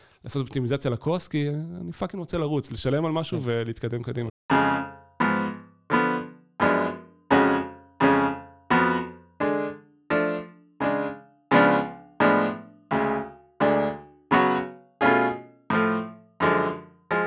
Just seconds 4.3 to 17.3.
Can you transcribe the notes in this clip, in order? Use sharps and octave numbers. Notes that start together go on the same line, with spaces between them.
F2 C#3 G#3
G#2 F3 B3
D3 F3 B3
F#2 F3 G#3 B3 D4
F2 C#3 G#3 C#4 F#4
F2 C#3 G#3 C#4
F2 F3 B3 F#4
D3 G#3 D4
F3 A3 D4
C#3 G#3 D4
C#2 C#3 F3 B3 D4
A2 F3 G#3 B3 D4
D2 C#3 G#3
D2 D3 G#3 D4
C#3 F#3 B3 F#4 C#5
B2 A3 C#4 F4 G#4
A2 F3 A3
F#2 D3 F3 G#3
F3 G#3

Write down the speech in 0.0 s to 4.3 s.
לעשות אופטימיזציה לקוס, כי אני fucking רוצה לרוץ, לשלם על משהו כן. ולהתקדם קדימה.